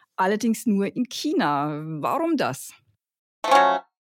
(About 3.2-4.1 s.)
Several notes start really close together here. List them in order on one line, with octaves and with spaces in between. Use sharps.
A3 F3 C#4 F#3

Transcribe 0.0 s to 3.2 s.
allerdings nur in China. Warum das?